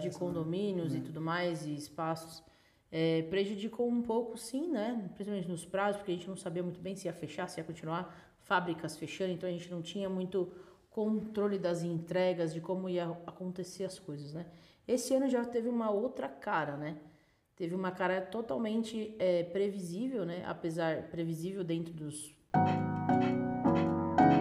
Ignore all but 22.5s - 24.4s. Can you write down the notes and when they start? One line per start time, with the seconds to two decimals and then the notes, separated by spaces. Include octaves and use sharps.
22.54 G#2 D#3 F#3 B3 F#5
23.09 B2 F#3 C#4 F#5
23.64 F#2 E3 A#3 C#4 E4
24.18 C#3 E3 G#3 B3 D#4 F#5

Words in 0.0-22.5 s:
de né? condomínios e tudo mais, e espaços, é, prejudicou um pouco, sim, né? Principalmente nos prazos, porque a gente não sabia muito bem se ia fechar, se ia continuar, fábricas fechando, então a gente não tinha muito controle das entregas, de como ia acontecer as coisas, né? Esse ano já teve uma outra cara, né? Teve uma cara totalmente é, previsível, né? Apesar previsível dentro dos